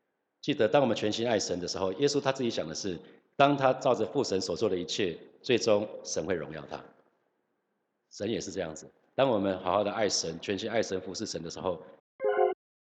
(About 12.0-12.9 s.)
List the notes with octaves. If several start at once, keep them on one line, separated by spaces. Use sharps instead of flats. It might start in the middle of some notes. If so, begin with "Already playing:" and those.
F#4 G#4 C5 F5 F#5